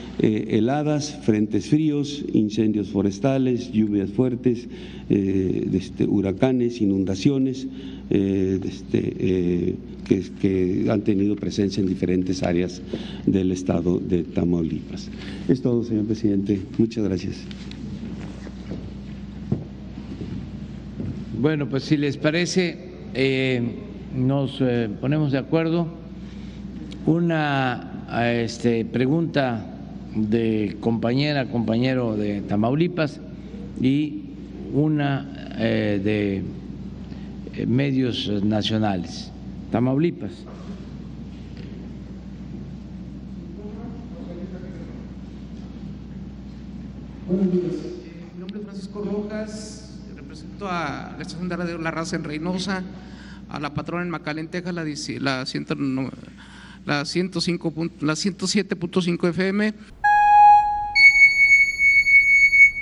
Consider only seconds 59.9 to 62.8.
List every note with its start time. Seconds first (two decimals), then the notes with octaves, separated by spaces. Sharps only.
60.04 G#5
60.95 C#7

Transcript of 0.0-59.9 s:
eh, heladas, frentes fríos, incendios forestales, lluvias fuertes, eh, este, huracanes, inundaciones, eh, este, que, que, han tenido presencia en diferentes áreas del estado de Tamaulipas. Es todo, señor presidente. Muchas gracias. Bueno, pues si les parece, eh, nos eh, ponemos de acuerdo. Una este, pregunta de compañera, compañero de Tamaulipas y una eh, de medios nacionales. Tamaulipas. Buenos días. Mi nombre es Francisco Rojas a la estación de radio La Raza en Reynosa, a la patrona en Macalén, Texas, la, la, la 107.5 FM